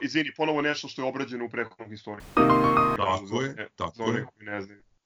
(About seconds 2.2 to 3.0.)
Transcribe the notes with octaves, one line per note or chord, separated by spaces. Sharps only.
C3 D#3 A#3 D#4 D#6
C6
C#6
D#6